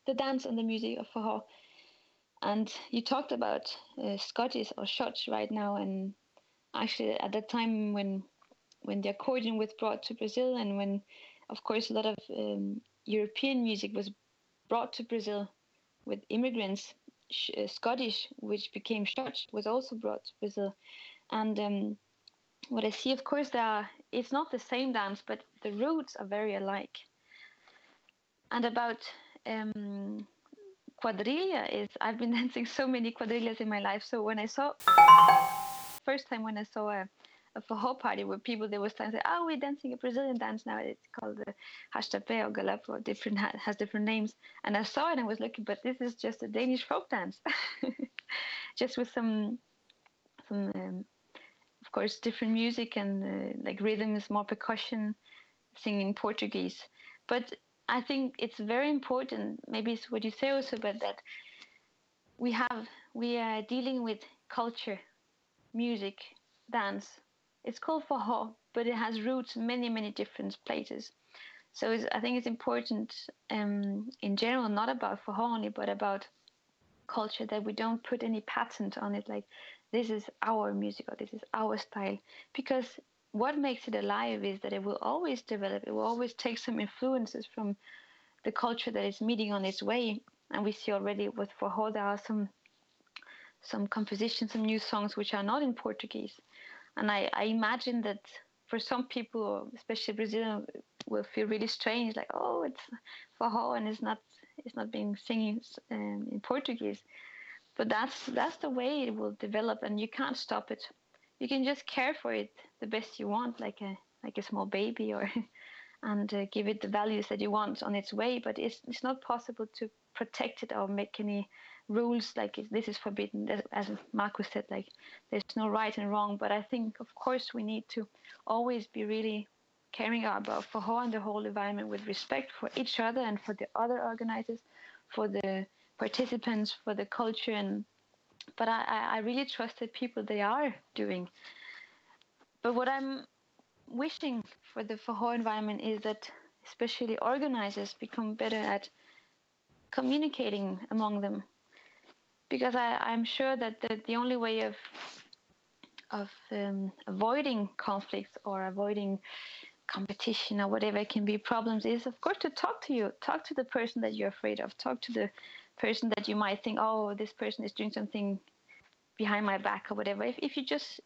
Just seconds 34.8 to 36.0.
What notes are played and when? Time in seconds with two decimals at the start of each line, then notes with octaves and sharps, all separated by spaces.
34.88 E6
34.98 G#5
35.08 C6
35.18 C#6
35.28 G5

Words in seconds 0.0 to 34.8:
the dance and the music of forró. And you talked about uh, Scottish or Scotch right now, and actually at that time when when the accordion was brought to Brazil, and when of course a lot of um, European music was brought to Brazil with immigrants, uh, Scottish, which became Scotch, was also brought to Brazil, and um, what I see, of course, there it's not the same dance, but the roots are very alike. And about um, quadrilla is I've been dancing so many quadrillas in my life. So when I saw